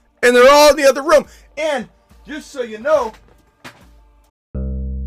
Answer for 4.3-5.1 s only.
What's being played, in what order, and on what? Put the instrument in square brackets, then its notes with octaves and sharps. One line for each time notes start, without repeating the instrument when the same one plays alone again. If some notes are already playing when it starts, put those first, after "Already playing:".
[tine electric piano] C2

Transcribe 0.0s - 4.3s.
And they're all in the other room. And just so you know,